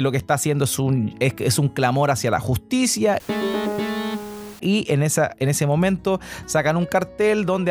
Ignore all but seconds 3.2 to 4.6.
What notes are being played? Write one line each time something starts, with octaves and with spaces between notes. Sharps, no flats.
G#3 A3
G3
G#3
G#3
G#3 A3